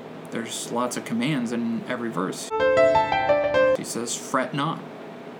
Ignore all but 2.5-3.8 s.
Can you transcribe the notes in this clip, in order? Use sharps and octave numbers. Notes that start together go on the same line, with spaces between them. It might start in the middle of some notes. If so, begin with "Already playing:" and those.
Already playing: A4
C5
E5
A5
G5
D5
D5
C5